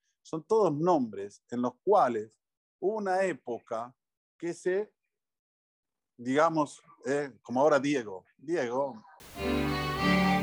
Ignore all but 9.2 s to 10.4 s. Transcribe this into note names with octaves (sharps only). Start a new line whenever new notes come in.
D2 D3 G3 B3 F4
F#4
D2 D3 F#3 G4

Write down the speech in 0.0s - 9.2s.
Son todos nombres en los cuales una época que se, digamos, eh, como ahora Diego, Diego,